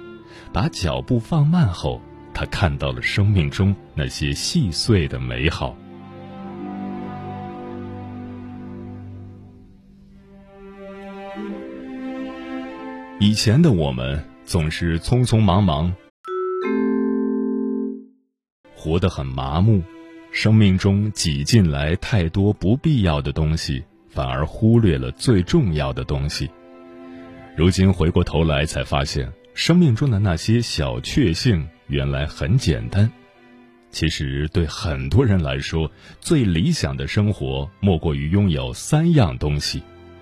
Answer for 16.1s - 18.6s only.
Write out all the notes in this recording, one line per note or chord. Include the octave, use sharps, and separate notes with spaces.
F#4 E6
A3 C4 G4 A4